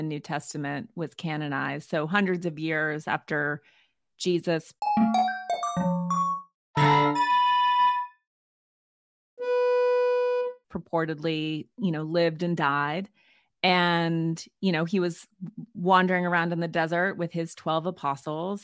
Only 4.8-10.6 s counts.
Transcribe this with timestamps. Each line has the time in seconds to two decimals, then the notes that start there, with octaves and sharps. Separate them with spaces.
4.82 G#5
4.97 A3
5.14 F#5
5.28 G6
5.50 F5
5.63 D6
5.77 F3
6.10 C#6
6.77 D3 A4 F5 A#5 B5 A#6
7.15 B5 A6 D#7
9.40 B4